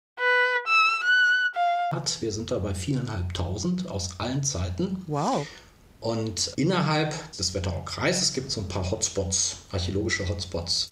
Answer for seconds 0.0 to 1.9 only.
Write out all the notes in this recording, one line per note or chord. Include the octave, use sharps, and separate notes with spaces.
B4
E6
F#6
F5